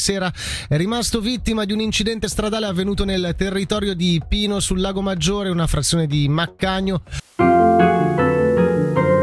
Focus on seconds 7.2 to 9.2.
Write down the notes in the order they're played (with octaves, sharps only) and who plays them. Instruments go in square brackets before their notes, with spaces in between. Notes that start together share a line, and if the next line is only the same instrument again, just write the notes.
[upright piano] F2 [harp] F4 G4
[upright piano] A3
[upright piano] F3 [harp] F#4 G#4
[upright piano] D3
[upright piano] F2 [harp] A4 B4
[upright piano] A3
[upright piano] F3 [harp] G#4 A#4
[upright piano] D3
[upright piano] F#2 [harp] A#4 C5